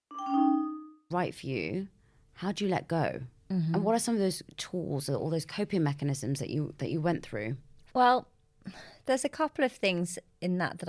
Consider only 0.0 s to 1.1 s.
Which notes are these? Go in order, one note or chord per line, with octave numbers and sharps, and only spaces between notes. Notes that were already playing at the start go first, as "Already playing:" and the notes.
D4
G5
C#4
D#4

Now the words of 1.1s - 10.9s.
right for you, how do you let go? Mm-hmm. And what are some of those tools or all those coping mechanisms that you that you went through? Well, there's a couple of things in that that